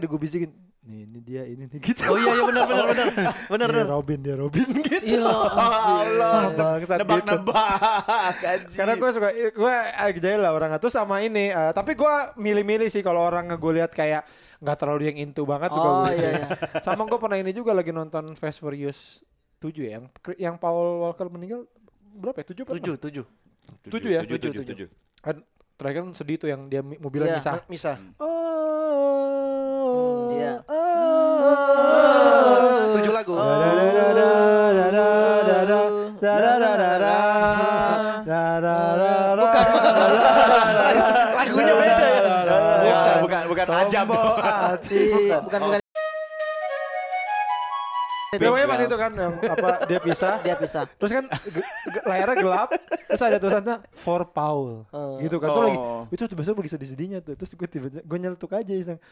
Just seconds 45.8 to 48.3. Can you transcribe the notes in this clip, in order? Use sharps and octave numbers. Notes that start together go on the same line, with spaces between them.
D#5
D#5
F#5
C#5
D#5
F#5
F#5
G#5
B5
C#6
B5
B5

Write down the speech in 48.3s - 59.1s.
itu. Pokoknya pas itu kan yang apa dia pisah. Dia pisah. Terus kan layarnya gelap, terus ada tulisannya for Paul, gitu kan. Tuh Oh. lagi, itu tuh besok lagi sedih-sedihnya tuh. Terus gue tiba gue nyeletuk aja iseng